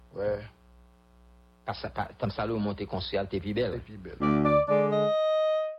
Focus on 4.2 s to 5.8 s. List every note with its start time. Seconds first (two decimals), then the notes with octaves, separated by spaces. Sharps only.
4.21 D2 D5
4.45 D5
4.68 D3 G#3 D5
4.91 D#5